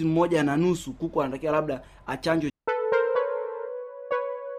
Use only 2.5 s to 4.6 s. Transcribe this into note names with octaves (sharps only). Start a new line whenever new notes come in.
A4 B4
A#4 C5
B4 C#5
B4 C#5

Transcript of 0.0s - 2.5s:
mmoja na nusu kuku anatakiwa labda achanjo